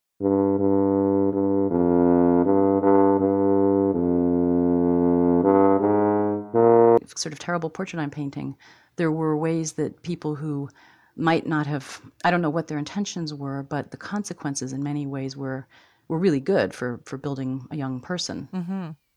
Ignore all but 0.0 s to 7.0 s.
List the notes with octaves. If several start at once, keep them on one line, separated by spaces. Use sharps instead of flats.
G2
G2
G2
F2
G2
G2
G2
F2
G2
G#2
A#2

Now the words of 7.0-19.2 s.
sort of terrible portrait I'm painting, there were ways that people who might not have, I don't know what their intentions were, but the consequences in many ways were were really good for for building a young person.